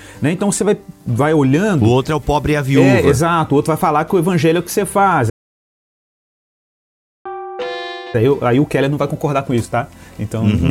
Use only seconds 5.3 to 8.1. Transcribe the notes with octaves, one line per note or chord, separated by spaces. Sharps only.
F#4 G5 D6
F4 B4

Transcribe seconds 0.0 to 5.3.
Né? Então você vai, vai olhando. O outro é o pobre e a viúva. É, exato. O outro vai falar que o evangelho é o que você faz.